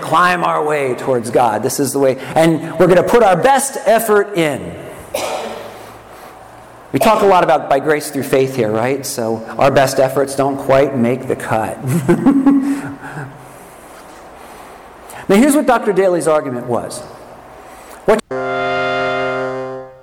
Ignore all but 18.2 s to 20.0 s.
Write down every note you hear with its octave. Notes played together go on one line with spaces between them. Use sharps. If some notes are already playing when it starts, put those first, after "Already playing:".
C3 D#5 F5